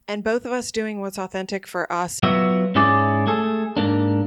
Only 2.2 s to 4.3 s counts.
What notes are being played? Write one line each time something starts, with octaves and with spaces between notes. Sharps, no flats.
F#3 B3 F4 F#4 E5
G#2 C#4 E4 G#4 D5
A3 G#4 A4
G#2 A#3 D4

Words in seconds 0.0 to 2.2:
and both of us doing what's authentic for us